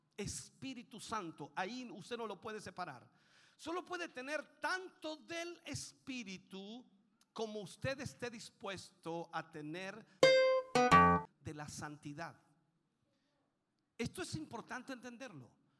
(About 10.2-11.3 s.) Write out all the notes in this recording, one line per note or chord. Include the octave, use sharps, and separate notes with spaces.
C5
B3
F2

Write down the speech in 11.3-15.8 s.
de la santidad. Esto es importante entenderlo.